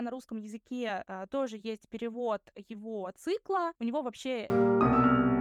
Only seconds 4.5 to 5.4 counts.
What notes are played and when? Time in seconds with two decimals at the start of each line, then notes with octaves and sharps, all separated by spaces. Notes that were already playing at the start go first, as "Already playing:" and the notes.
Already playing: A#2 G3 A#3
4.81 C2 B2 G3 B3 D#6
4.93 E6
5.04 F6